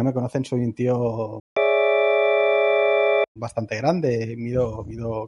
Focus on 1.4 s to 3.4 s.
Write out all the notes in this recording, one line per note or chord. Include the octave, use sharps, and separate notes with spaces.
G#4 C#5 D5 E5 D6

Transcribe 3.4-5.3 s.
bastante grande, mido, mido